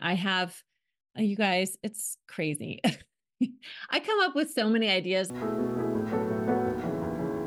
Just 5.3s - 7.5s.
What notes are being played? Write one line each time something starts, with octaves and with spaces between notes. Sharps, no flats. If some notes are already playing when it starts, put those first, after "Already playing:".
Already playing: B2
A3 E4 G#4
B2
A3 E4 G#4
A2
F#3 B3 F#4 A4
A2
F#3 B3 F#4 A4
D#2
C#3 E3
D#2
C#3 E3